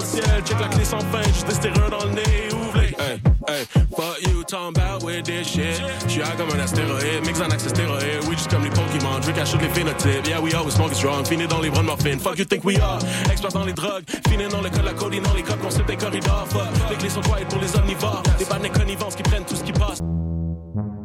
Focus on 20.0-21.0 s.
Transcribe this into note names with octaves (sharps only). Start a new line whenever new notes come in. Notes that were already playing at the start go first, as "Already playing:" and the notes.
Already playing: E2
G#2